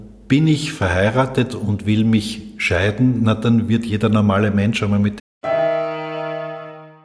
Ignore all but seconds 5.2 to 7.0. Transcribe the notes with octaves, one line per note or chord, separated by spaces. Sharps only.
D#3 E5 G5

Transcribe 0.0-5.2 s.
bin ich verheiratet und will mich scheiden, na dann wird jeder normale Mensch einmal mit